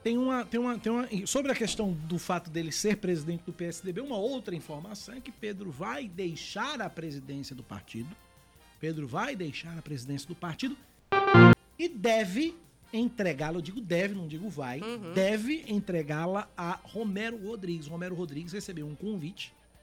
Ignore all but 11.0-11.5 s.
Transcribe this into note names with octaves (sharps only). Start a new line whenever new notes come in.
G4
G4
A#2 F3 F4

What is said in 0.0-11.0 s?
Tem uma, tem uma, tem uma. Sobre a questão do fato dele ser presidente do PSDB, uma outra informação é que Pedro vai deixar a presidência do partido. Pedro vai deixar a presidência do partido